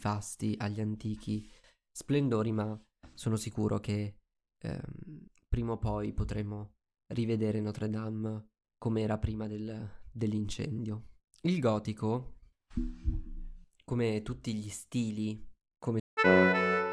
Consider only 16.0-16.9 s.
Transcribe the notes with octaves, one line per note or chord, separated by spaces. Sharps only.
A4
F#2 B4
A4